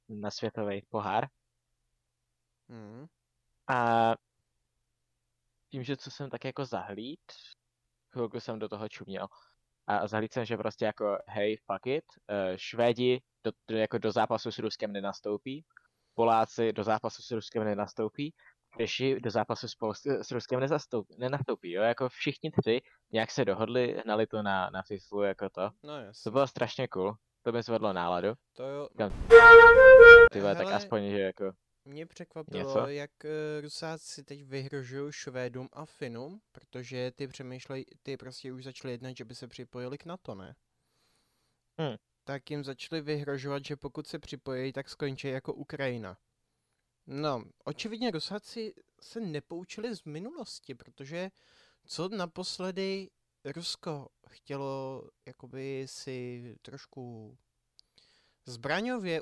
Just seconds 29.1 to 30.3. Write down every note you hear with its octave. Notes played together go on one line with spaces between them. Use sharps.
A#4
C5
A#4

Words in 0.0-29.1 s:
na světový pohár. Hmm. A tím, že co jsem tak jako zahlíd, chvilku jsem do toho čuměl. A zahlíd jsem, že prostě jako hej, fuck it, uh, Švédi do, do, jako do zápasu s Ruskem nenastoupí, Poláci do zápasu s Ruskem nenastoupí, Češi do zápasu s, s Ruskem nezastoupí, nenastoupí, jo, jako všichni tři nějak se dohodli, hnali to na, na FIFU jako to. No To jasně. bylo strašně cool, to mi zvedlo náladu. To jo, Říkám,